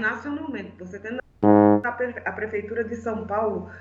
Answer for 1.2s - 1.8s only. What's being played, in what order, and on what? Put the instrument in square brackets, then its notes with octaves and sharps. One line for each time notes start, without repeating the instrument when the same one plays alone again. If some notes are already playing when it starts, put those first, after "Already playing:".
[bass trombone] G#2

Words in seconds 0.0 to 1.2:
nacionalmente. Você tendo